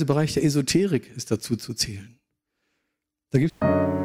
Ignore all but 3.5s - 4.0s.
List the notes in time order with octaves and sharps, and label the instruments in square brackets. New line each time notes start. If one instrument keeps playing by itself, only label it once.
[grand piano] F#2 D3 F#3 D#5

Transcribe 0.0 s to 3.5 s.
Bereich der Esoterik ist dazu zu zählen. Da gibt